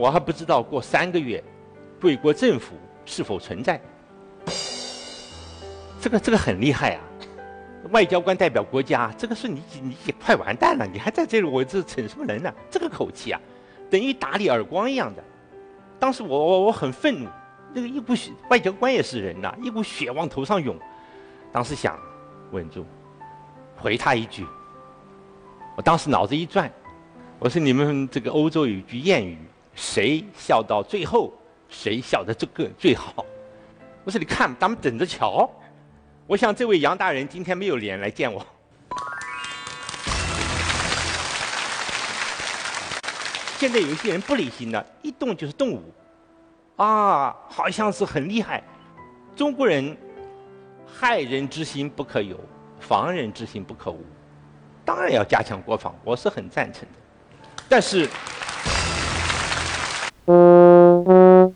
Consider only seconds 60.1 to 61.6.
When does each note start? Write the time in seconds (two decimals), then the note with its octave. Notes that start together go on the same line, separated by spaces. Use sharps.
60.29 F3
61.07 F#3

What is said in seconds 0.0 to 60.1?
我还不知道过三个月，贵国政府是否存在。这个这个很厉害啊！外交官代表国家，这个是你你也快完蛋了，你还在这里，我这逞什么人呢？这个口气啊，等于打你耳光一样的。当时我我我很愤怒，那个一股血，外交官也是人呐，一股血往头上涌。当时想稳住，回他一句。我当时脑子一转，我说你们这个欧洲有句谚语，谁笑到最后，谁笑的这个最好。我说你看，咱们等着瞧。我想这位杨大人今天没有脸来见我。现在有一些人不理性的，一动就是动武，啊，好像是很厉害。中国人，害人之心不可有，防人之心不可无。当然要加强国防，我是很赞成的。但是，